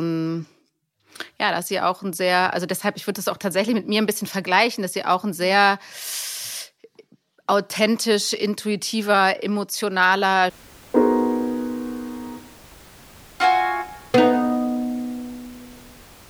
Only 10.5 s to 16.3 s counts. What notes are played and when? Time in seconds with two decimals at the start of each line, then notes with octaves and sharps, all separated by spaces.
10.94 B3 D#4 F#4 G#4 A#4 C5
13.40 F4 F#4 E5 G#5
14.14 B3 D#4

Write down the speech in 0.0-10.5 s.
ein, ja, dass sie auch ein sehr, also deshalb, ich würde das auch tatsächlich mit mir ein bisschen vergleichen, dass sie auch ein sehr authentisch, intuitiver, emotionaler